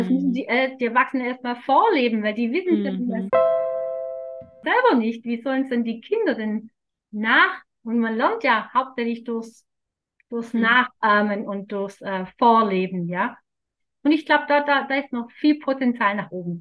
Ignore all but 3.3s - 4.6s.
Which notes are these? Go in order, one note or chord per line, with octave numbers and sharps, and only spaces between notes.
C5 E5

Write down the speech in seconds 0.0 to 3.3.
das müssen mhm. die, äh, die Erwachsenen erstmal vorleben, weil die wissen mhm.